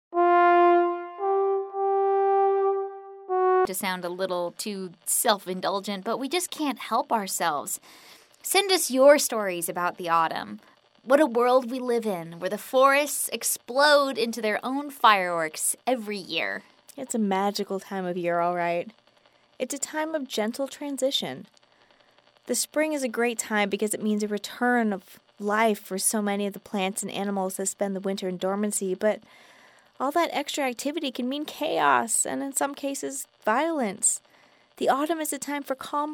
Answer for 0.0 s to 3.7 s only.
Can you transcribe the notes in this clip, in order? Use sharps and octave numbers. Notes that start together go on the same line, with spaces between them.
F4
G4
G4
F#4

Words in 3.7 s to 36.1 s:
to sound a little too self indulgent, but we just can't help ourselves. Send us your stories about the autumn. What a world we live in, where the forests explode into their own fireworks every year. It's a magical time of year, all right. It's a time of gentle transition. The spring is a great time because it means a return of life for so many of the plants and animals that spend the winter in dormancy, but all that extra activity can mean chaos and, in some cases, violence. The autumn is a time for calm